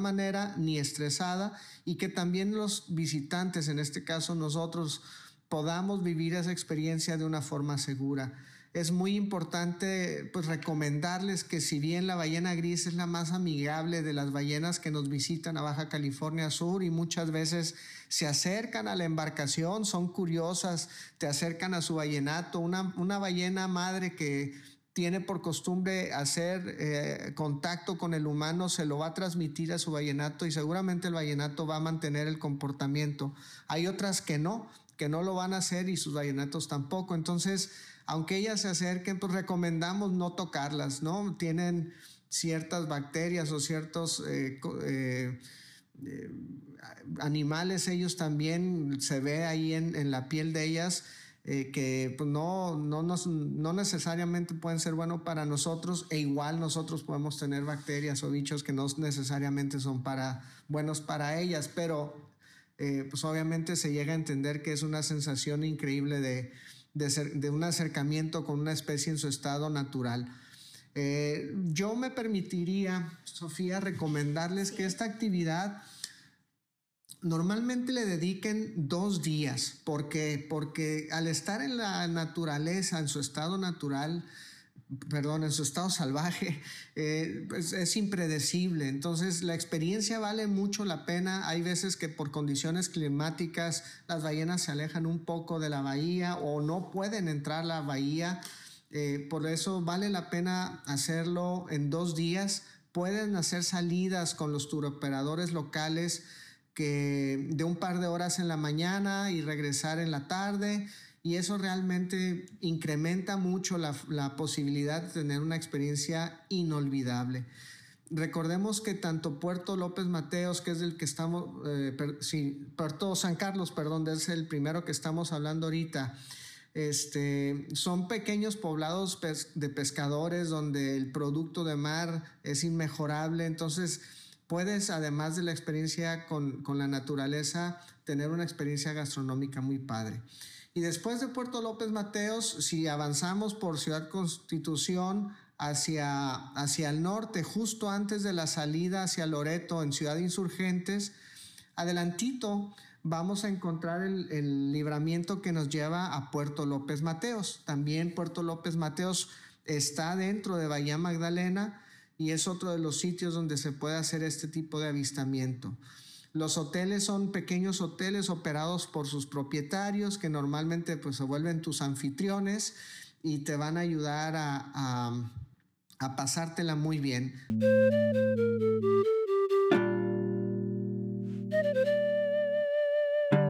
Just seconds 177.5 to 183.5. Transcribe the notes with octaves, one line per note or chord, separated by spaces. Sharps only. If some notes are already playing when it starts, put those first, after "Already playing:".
Already playing: A2
C5
D5
C5
A#4
A4
G4
A4
G4
G4
A#2 G3 D4 F4
D#5
D5
C5
D5
D3 G3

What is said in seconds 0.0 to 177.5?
manera ni estresada y que también los visitantes, en este caso nosotros, podamos vivir esa experiencia de una forma segura. Es muy importante pues recomendarles que si bien la ballena gris es la más amigable de las ballenas que nos visitan a Baja California Sur y muchas veces se acercan a la embarcación, son curiosas, te acercan a su ballenato, una, una ballena madre que tiene por costumbre hacer eh, contacto con el humano, se lo va a transmitir a su vallenato y seguramente el vallenato va a mantener el comportamiento. Hay otras que no, que no lo van a hacer y sus vallenatos tampoco. Entonces, aunque ellas se acerquen, pues recomendamos no tocarlas, ¿no? Tienen ciertas bacterias o ciertos eh, eh, animales, ellos también se ve ahí en, la piel de ellas. Que pues, no, no, no necesariamente pueden ser buenos para nosotros e igual nosotros podemos tener bacterias o bichos que no necesariamente son para, buenos para ellas, pero pues obviamente se llega a entender que es una sensación increíble de, de, un acercamiento con una especie en su estado natural. Eh, yo me permitiría, Sofía, recomendarles que esta actividad normalmente le dediquen dos días. ¿Por qué? Porque al estar en la naturaleza, en su estado natural, perdón, en su estado salvaje, eh, pues, es impredecible. Entonces la experiencia vale mucho la pena. Hay veces que por condiciones climáticas las ballenas se alejan un poco de la bahía o no pueden entrar a la bahía. Eh, por eso vale la pena hacerlo en dos días. Pueden hacer salidas con los turoperadores locales que de un par de horas en la mañana y regresar en la tarde y eso realmente incrementa mucho la, posibilidad de tener una experiencia inolvidable. Recordemos que tanto Puerto López Mateos, que es el que estamos, eh, sí, Puerto San Carlos, perdón, es el primero que estamos hablando ahorita, este, son pequeños poblados de pescadores donde el producto de mar es inmejorable, entonces puedes, además de la experiencia con, con la naturaleza, tener una experiencia gastronómica muy padre. Y después de Puerto López Mateos, si avanzamos por Ciudad Constitución hacia, hacia el norte, justo antes de la salida hacia Loreto en Ciudad Insurgentes, adelantito vamos a encontrar el, el, libramiento que nos lleva a Puerto López Mateos. También Puerto López Mateos está dentro de Bahía Magdalena y es otro de los sitios donde se puede hacer este tipo de avistamiento. Los hoteles son pequeños hoteles operados por sus propietarios que normalmente pues se vuelven tus anfitriones y te van a ayudar a, a pasártela muy bien.